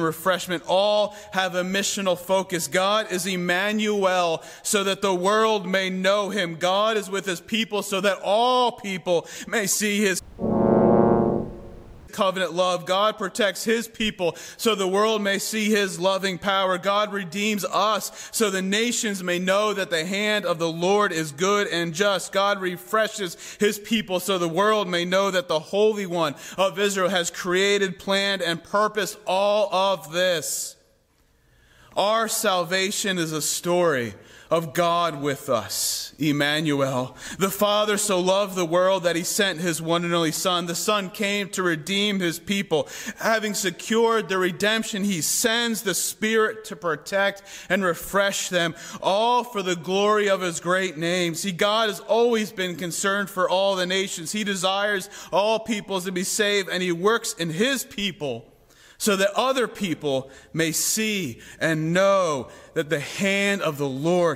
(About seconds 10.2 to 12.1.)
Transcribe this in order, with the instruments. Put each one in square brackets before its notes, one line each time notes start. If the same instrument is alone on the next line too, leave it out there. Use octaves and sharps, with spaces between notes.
[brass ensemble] G1 A#2 F#3 A3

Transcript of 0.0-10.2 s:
refreshment all have a missional focus. God is Emmanuel so that the world may know him. God is with his people so that all people may see his